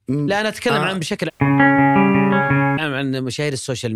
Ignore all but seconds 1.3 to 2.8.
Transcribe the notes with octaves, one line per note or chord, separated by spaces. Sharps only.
C#3
C#4
C#3
G3
C#3
C#4
C#3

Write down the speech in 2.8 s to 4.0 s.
عام عن مشاهير ال social